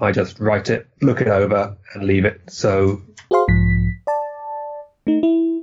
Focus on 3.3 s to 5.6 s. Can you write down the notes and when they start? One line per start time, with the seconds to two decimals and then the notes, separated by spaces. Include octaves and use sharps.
3.31 F#4 G#4 C5 F5 C6
3.48 B1 G#2 F3 B6
4.07 D5 A5
5.07 A3 D#4
5.23 E4